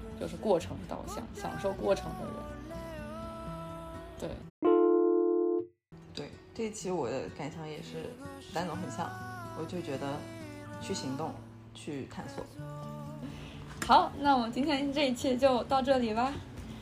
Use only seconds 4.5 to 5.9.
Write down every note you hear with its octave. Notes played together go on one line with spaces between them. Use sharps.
D#4 F4 A4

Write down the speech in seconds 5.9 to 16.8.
对，这一期我的感想也是丹总很像，我就觉得去行动，去探索。好，那我们今天这一期就到这里吧，